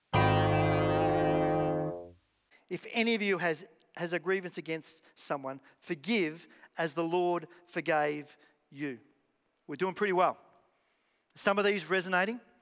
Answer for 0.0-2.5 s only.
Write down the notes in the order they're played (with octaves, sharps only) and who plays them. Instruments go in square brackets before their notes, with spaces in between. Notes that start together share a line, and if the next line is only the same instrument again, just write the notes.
[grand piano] G#1 B5 D7 [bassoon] F2 [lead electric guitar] D#3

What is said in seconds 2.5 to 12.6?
If any of you has has a grievance against someone, forgive as the Lord forgave you." We're doing pretty well. Some of these resonating.